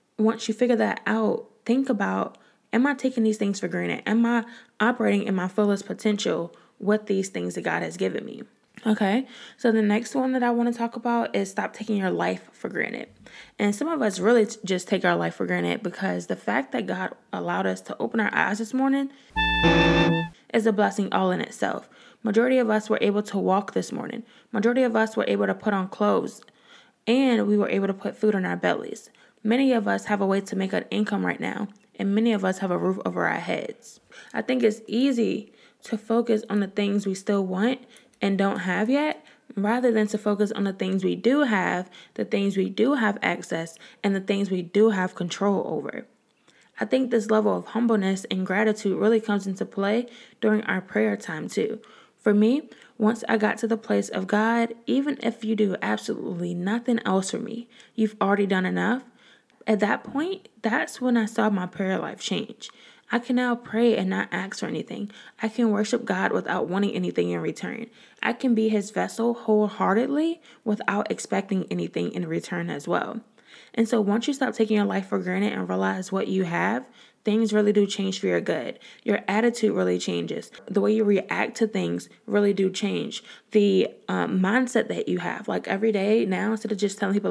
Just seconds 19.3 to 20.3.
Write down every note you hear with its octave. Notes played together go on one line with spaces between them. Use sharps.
A#1 A5
E3 F3 C#4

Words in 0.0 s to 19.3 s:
once you figure that out, think about am I taking these things for granted? Am I operating in my fullest potential with these things that God has given me. Okay, so the next one that I want to talk about is stop taking your life for granted. And some of us really just take our life for granted because the fact that God allowed us to open our eyes this morning